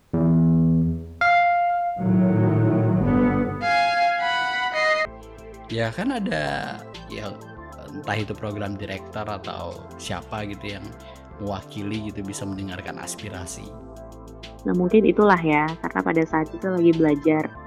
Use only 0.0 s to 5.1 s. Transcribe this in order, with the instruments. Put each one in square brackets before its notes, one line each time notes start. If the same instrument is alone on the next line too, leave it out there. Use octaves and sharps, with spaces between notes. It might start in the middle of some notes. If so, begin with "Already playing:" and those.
[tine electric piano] E2
F5
[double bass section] A2 D#3 F#3
G1 D3 B3
[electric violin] F5 G#5
F#5 B5
D#5 C7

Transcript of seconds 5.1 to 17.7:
Ya kan ada ya entah itu program direktur atau siapa gitu yang mewakili gitu bisa mendengarkan aspirasi. Nah mungkin itulah ya karena pada saat itu lagi belajar